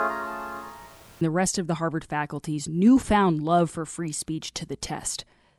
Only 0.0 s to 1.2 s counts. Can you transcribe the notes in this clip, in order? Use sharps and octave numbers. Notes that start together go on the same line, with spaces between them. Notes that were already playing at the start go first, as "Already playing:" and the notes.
Already playing: A3 C#4 F4 G#4
A#5
A5
A#5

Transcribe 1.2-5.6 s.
the rest of the Harvard faculty's newfound love for free speech to the test.